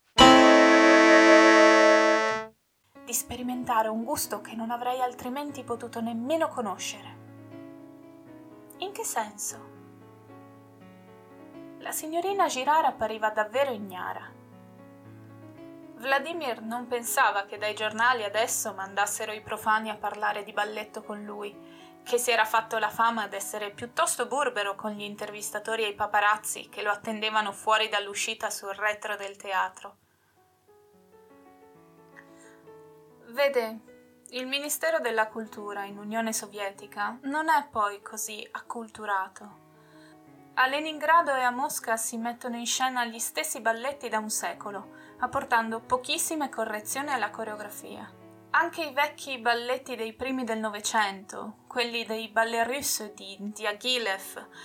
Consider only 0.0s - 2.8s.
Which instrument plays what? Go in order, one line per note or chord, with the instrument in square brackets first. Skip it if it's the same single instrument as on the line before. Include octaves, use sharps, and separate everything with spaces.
[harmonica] A3 [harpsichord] C4 B5 [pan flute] E4 [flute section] C#5 D#5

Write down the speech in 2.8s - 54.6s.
di sperimentare un gusto che non avrei altrimenti potuto nemmeno conoscere. In che senso? La signorina Girard appariva davvero ignara Vladimir non pensava che dai giornali adesso mandassero i profani a parlare di balletto con lui, che si era fatto la fama d'essere piuttosto burbero con gli intervistatori e i paparazzi che lo attendevano fuori dall'uscita sul retro del teatro. Vede, il Ministero della Cultura in Unione Sovietica non è poi così acculturato. A Leningrado e a Mosca si mettono in scena gli stessi balletti da un secolo, apportando pochissime correzioni alla coreografia. Anche i vecchi balletti dei primi del Novecento, quelli dei ballet russe di Diaghilev,